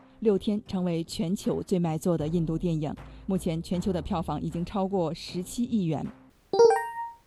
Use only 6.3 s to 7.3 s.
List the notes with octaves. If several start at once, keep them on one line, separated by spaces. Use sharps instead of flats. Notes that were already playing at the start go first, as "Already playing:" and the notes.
G4
A#4
A4
G5
A#5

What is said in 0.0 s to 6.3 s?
六天成为全球最卖座的印度电影。目前全球的票房已经超过十七亿元，